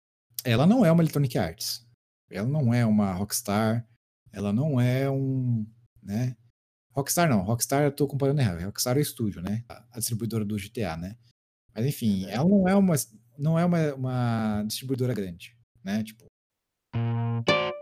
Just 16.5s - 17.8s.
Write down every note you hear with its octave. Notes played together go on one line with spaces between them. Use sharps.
A#2
F#4 C5 D5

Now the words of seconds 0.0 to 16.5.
ela não é uma Electronic Arts. Ela não é uma Rockstar. Ela não é um. né? Rockstar não, Rockstar eu tô comparando errado. Rockstar é o estúdio, né? A, distribuidora do GTA, né? Mas enfim, ela não é uma, não é uma, uma distribuidora grande, né? Tipo,